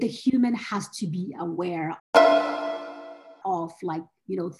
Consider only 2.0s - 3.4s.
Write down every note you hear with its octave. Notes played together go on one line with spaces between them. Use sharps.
D4 F4 E5